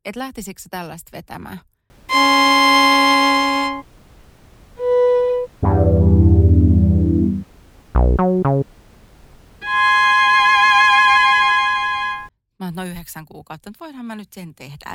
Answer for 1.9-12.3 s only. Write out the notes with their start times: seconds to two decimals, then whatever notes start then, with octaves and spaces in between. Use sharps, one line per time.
2.10 C#4 C6
4.81 B4
5.62 E2 G2
7.95 B1
8.19 F#3
8.45 C#3
9.67 G#5 C6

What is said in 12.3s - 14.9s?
Mä no yhdeksän kuukautta, että voinhan mä nyt sen tehdä.